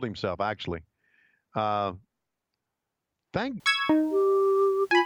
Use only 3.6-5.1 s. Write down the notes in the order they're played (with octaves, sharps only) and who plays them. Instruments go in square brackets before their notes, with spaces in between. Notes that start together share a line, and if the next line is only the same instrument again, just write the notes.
[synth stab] C#6 E6 G#6
D#4
[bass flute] G4
[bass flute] F4 [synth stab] G#5 B5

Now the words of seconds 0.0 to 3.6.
himself. Actually, uh, thank